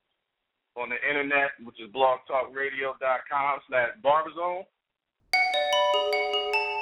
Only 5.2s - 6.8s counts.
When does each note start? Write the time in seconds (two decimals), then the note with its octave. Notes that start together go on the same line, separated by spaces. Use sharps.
5.33 F#5
5.54 D5
5.73 B5
5.94 G#4
6.13 F#5
6.34 G#4
6.53 A5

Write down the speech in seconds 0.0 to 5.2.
on the internet, which is blogtalkradio.com slash barberzone.